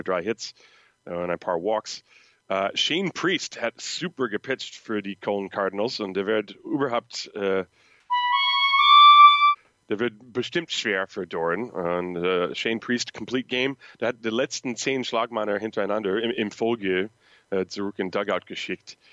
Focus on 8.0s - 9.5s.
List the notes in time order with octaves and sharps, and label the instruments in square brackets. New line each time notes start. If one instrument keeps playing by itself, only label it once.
[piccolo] B5
C#6
D6
D6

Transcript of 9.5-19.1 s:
der wird bestimmt schwer für Doran. Und uh, Shane Priest, Complete Game, der hat die letzten zehn Schlagmänner hintereinander im, im Folge äh, zurück in Dugout geschickt.